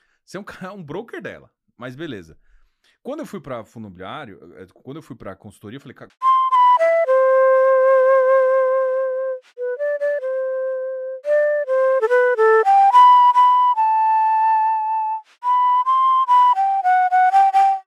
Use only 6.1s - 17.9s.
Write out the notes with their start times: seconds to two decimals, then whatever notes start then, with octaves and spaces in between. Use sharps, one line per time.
6.23 C6
6.51 C6
6.55 B5
6.79 E5
7.07 C5
9.58 B4
9.78 D5
10.00 D5
10.21 C5
11.25 D5
11.67 C5
12.01 A4
12.09 B4
12.37 A4
12.65 G5
12.93 B5
13.34 B5
13.76 A5
15.44 B5
15.86 C6
16.28 B5
16.56 G5
16.83 F#5
17.11 F#5
17.32 G5
17.53 G5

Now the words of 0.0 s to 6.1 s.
você é um, um broker dela. Mas beleza. Quando eu fui para fundo imobiliário, eh, quando eu fui para consultoria, eu falei, "Cara,